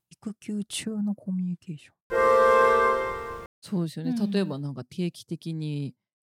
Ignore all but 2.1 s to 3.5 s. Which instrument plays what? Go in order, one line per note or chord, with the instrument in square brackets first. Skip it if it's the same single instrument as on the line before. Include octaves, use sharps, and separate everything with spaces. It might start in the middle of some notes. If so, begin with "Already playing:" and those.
[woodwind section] A#2 A3 G4 A#4 C5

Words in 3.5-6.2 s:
そうですよね、うん例えばなんか定期的に